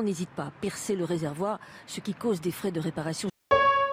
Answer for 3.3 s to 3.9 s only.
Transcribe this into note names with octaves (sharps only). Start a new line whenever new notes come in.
C#5